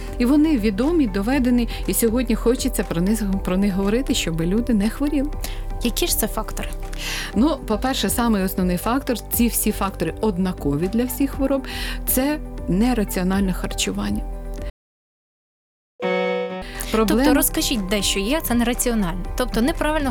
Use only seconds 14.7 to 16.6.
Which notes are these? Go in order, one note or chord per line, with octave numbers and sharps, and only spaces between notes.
F#3 B4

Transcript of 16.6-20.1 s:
Проблем... Тобто розкажіть дещо є, це нераціонально. Тобто неправильно